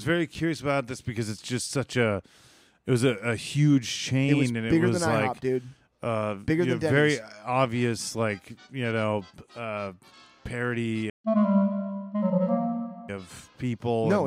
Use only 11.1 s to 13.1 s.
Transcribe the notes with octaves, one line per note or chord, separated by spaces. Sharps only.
A3
G#3
G3
G#3
F#3
F3
F#3
A#3